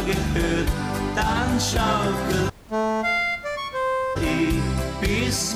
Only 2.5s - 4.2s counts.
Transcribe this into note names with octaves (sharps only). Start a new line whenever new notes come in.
A3
F5
D5
C#6
C5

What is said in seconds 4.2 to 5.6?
ich bis